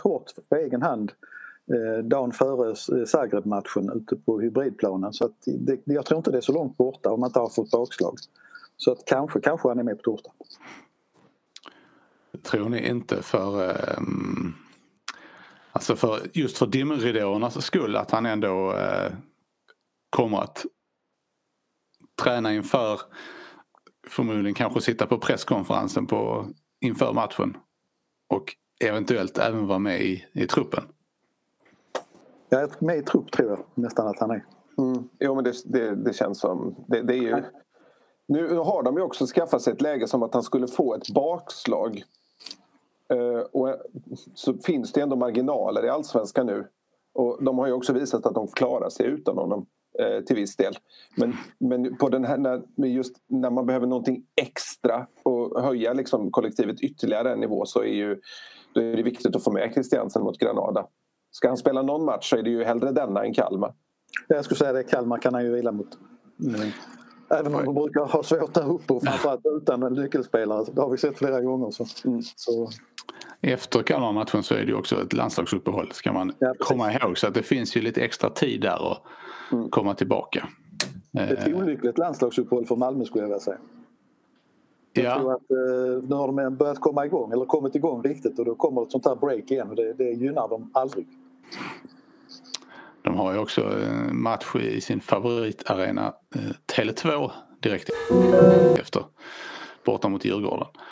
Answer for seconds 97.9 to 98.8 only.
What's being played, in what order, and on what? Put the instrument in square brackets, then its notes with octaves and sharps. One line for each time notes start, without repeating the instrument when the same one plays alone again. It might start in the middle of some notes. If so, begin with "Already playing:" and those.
Already playing: [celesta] A#4
[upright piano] F#3 B3 F4
[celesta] C#5
[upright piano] D#3 F#3 B3 F4 [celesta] B4
[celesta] B4